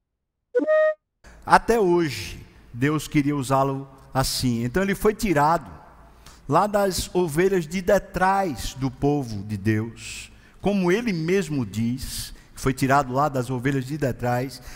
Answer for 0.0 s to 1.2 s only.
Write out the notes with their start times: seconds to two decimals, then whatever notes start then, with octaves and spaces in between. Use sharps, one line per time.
0.55 B4
0.60 D4
0.66 D#5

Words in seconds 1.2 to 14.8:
até hoje, Deus queria usá-lo assim. Então, ele foi tirado lá das ovelhas de detrás do povo de Deus, como ele mesmo diz, foi tirado lá das ovelhas de detrás,